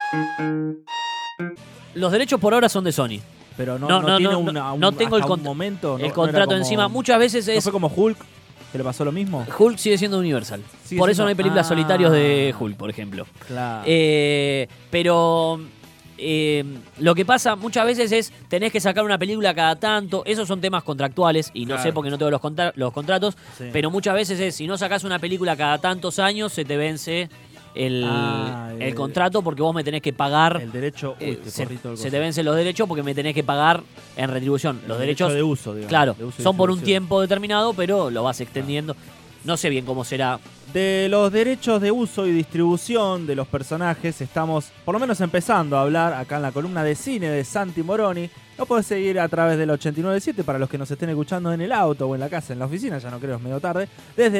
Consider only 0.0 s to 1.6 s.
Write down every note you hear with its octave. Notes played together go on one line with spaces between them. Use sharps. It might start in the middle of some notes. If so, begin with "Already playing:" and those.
Already playing: G#5
D#3
D#3
A#5
F3